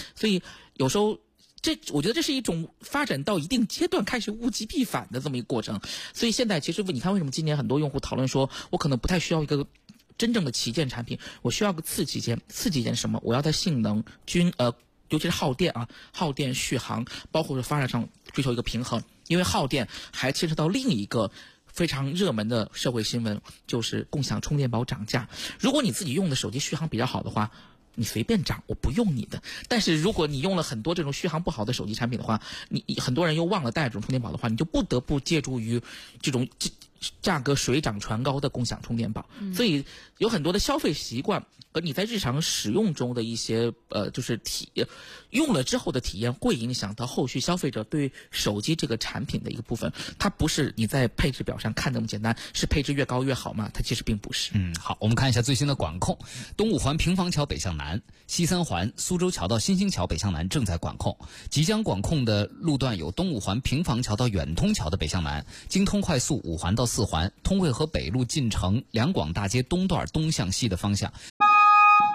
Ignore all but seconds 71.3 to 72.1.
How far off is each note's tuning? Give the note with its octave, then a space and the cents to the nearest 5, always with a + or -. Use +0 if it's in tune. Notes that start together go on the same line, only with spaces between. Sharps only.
G#5 +0 D#6 +0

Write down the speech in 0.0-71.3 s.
所以有时候，这我觉得这是一种发展到一定阶段开始物极必反的这么一个过程。所以现在其实你看，为什么今年很多用户讨论说，我可能不太需要一个真正的旗舰产品，我需要个次旗舰。次旗舰什么？我要在性能均呃。尤其是耗电啊，耗电续航，包括是发展上追求一个平衡。因为耗电还牵扯到另一个非常热门的社会新闻，就是共享充电宝涨价。如果你自己用的手机续航比较好的话，你随便涨，我不用你的。但是如果你用了很多这种续航不好的手机产品的话，你很多人又忘了带这种充电宝的话，你就不得不借助于这种。价格水涨船高的共享充电宝，所以有很多的消费习惯和你在日常使用中的一些呃，就是体用了之后的体验，会影响到后续消费者对手机这个产品的一个部分。它不是你在配置表上看那么简单，是配置越高越好吗？它其实并不是。嗯，好，我们看一下最新的管控：东五环平房桥北向南、西三环苏州桥到新兴桥北向南正在管控，即将管控的路段有东五环平房桥到远通桥的北向南、京通快速五环到。四环通惠河北路进城两广大街东段东向西的方向，